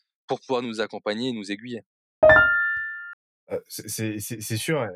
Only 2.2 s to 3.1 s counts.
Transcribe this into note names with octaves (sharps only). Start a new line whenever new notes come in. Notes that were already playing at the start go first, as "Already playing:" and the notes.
D#5
A6
F6